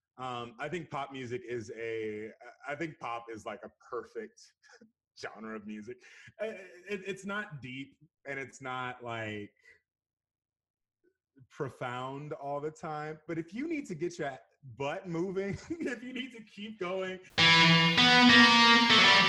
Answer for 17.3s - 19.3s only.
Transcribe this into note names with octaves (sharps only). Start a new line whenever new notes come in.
E3
B3
A#3
A3
F#3
G3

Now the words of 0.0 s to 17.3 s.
Um, I think pop music is a. I think pop is like a perfect genre of music. It, it's not deep and it's not like profound all the time. But if you need to get your butt moving, if you need to keep going,